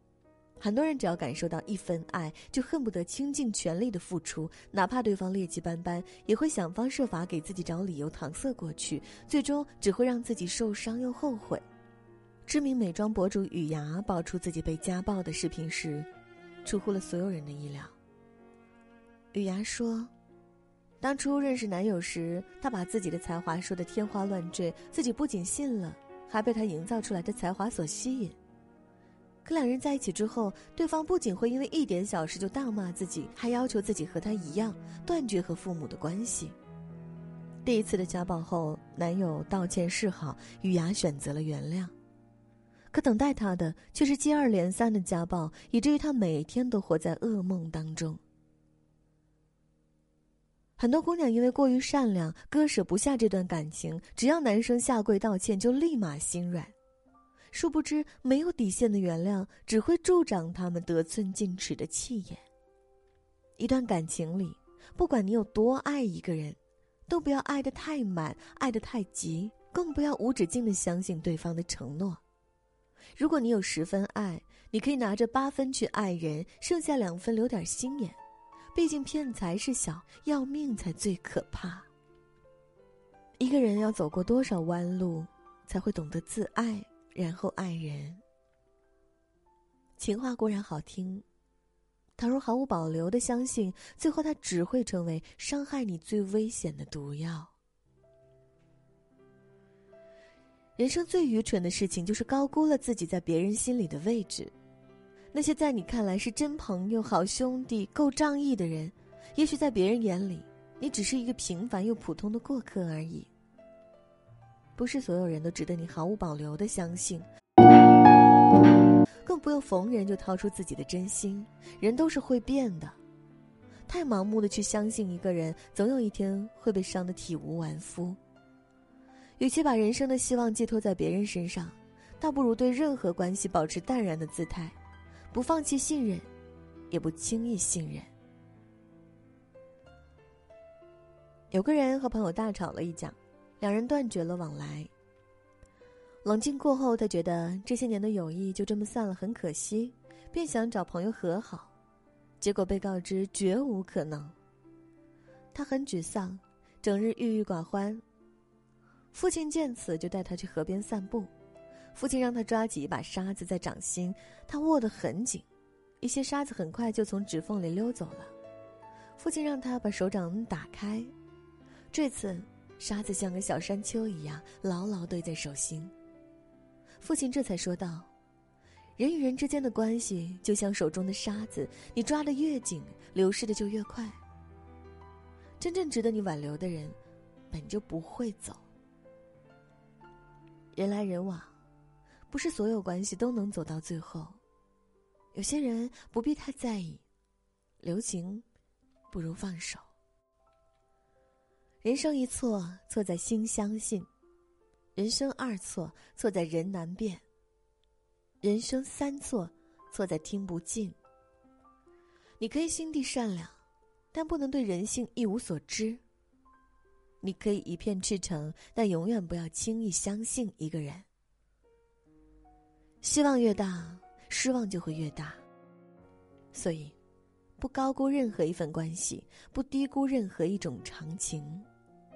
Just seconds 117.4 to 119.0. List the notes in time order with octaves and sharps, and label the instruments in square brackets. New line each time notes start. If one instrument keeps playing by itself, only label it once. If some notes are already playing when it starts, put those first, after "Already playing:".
[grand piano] A#2 F3 A#3 D4 F#5
G#5
A#2 F#3 D4 F4